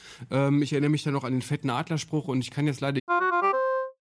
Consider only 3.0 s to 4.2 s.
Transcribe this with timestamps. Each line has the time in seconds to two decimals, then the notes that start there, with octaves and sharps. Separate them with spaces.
3.09 F4
3.20 F#4
3.31 F4
3.42 G4
3.53 C5